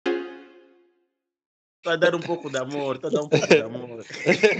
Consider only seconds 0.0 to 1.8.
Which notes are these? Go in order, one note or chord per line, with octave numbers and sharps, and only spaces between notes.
C#4 F4 G#4 C5 F#5 G#5